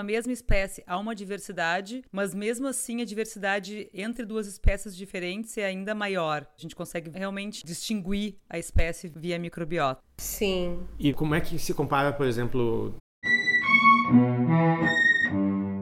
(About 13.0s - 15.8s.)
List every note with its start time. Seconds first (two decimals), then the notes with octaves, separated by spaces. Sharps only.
13.24 B6
13.65 C#6
14.10 B2
14.49 E3
14.85 A#6
15.30 G2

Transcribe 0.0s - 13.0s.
mesma espécie há uma diversidade, mas mesmo assim a diversidade entre duas espécies diferentes é ainda maior. A gente consegue realmente distinguir a espécie via microbiota. Sim. E como é que se compara, por exemplo,